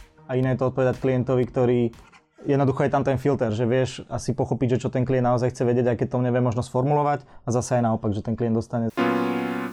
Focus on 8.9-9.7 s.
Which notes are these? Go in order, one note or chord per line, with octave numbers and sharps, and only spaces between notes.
A#2 F#3 B3 C#4 F4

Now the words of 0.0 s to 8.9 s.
a iné je to odpovedať klientovi, ktorý jednoducho je tam ten filter, že vieš asi pochopiť, že čo ten klient naozaj chce vedieť, aj keď to nevie možno sformulovať a zase aj naopak, že ten klient dostane